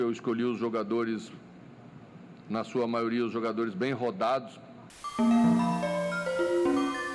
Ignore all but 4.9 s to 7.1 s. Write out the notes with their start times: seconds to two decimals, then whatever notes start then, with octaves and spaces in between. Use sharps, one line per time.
5.04 D6
5.19 A#3
5.31 F5
5.44 F3
5.59 B5
5.83 D5
6.12 F6
6.26 C5
6.39 F4
6.65 C#4
6.77 D6
6.94 A6